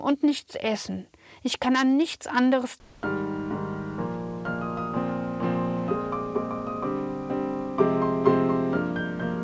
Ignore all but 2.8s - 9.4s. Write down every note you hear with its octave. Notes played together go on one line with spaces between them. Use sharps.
G#2 D#3 G3 F6
G#2 D#3 G3
A#2 F3 A#3
A#2 F3 A#3 F6
D#6
D#6
A#2 F3 C4
A#2 F3 C4
A#2 G#3 C4 D#6
D6
A#2 G#3 C4 D6
D6
D#6
D3 G3 C4 D6
D3 G3 C4
C3 F3 G#3 C4 D6
C6
C3 F3 G#3 C4 C6
C6
G2 F3 A#3 F6
G6
F3 A#3 G6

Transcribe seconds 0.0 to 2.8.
und nichts essen. Ich kann an nichts anderes